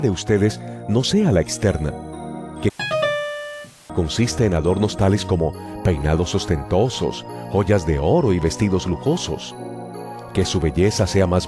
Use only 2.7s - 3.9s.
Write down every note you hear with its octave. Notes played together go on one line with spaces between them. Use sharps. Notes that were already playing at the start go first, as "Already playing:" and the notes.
G#5
D#5
D5